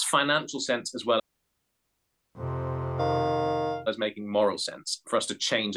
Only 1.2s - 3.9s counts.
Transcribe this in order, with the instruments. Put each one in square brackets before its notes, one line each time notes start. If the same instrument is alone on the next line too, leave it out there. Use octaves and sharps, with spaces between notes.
[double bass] F2 C3
[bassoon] D#3 [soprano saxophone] F5